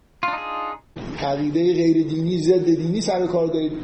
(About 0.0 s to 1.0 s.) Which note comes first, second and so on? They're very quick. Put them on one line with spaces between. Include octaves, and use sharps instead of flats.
F4 D4 D#4 G#4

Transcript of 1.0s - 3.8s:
عقیده غیر دینی ضد دینی سر و کار دارید.